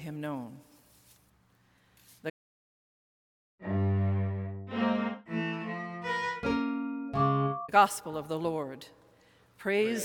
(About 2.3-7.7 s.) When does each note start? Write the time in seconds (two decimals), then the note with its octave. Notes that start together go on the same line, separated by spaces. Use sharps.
3.62 G2
4.70 G#3 A#3 C4
5.28 E3 A3
5.64 F3
6.03 A#4 B4
6.43 A#3 C#4 A#4 F6 D#7
7.13 C#3 G#3 F5 C#6 D6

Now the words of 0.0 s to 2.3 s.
him known. The